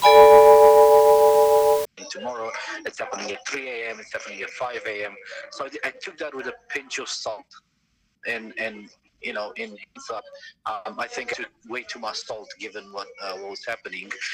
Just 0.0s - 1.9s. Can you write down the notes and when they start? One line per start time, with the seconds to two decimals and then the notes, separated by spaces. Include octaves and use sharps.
0.02 A4 D5 G#5 B5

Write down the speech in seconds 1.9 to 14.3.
tomorrow, it's happening at 3 a.m., it's happening at 5 a.m. So I, I took that with a pinch of salt, and and you know, in up, um, I think I took way too much salt given what, uh, what was happening.